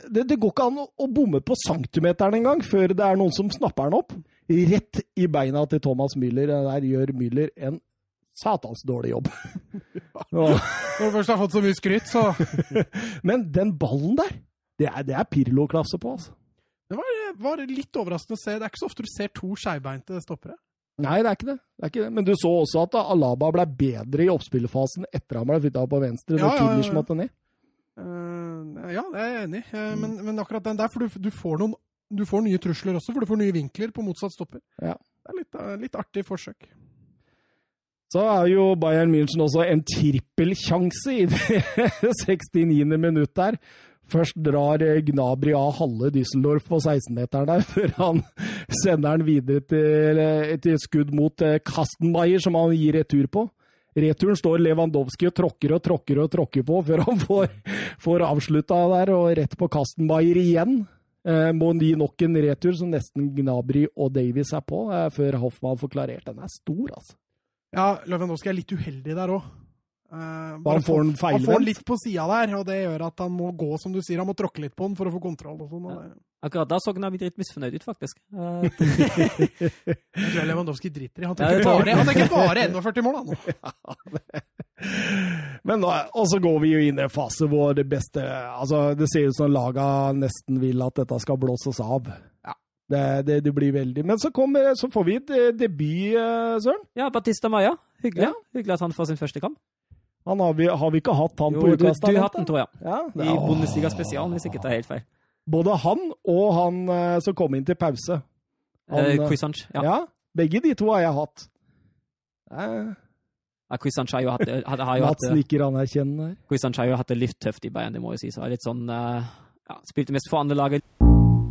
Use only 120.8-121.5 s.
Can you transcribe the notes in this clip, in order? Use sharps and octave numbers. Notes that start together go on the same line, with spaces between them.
A#1